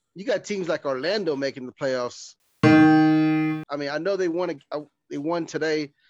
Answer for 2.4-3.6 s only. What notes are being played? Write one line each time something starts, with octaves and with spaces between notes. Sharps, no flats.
D#3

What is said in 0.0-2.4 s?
you got teams like Orlando making the playoffs.